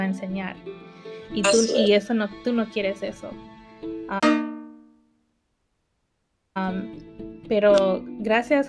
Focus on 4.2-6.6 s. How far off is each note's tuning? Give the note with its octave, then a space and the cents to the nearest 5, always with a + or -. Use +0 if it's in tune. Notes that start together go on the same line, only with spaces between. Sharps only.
A#3 +0 D#4 -40 D#5 +25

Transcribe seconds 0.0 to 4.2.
va a enseñar. Y, tú, y eso no, tú no quieres eso.